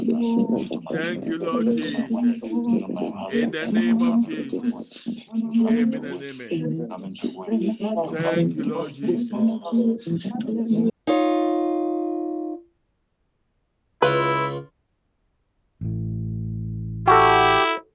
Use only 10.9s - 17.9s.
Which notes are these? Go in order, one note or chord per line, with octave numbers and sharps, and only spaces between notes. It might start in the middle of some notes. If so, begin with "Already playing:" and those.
D#4 F4 C#5
C#2 E4 F4 B4 F5
A1 A2
E4 F#4 G4 A4